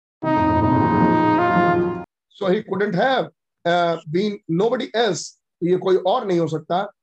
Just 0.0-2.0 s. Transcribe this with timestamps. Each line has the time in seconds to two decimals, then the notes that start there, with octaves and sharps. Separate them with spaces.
0.23 C3 D#3 D#4
0.36 F2 A2
0.49 F2 A2
0.55 A#2
0.62 A2 C3 D#4
0.72 A#2 C#3
0.81 D#3 F#3
0.90 C#3 F3
1.00 C#3 F3
1.39 F4
1.47 F#3
1.55 F3
1.63 D#3 F#3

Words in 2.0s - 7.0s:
So he couldn't have uh, been nobody else. तो ये कोई और नहीं हो सकता।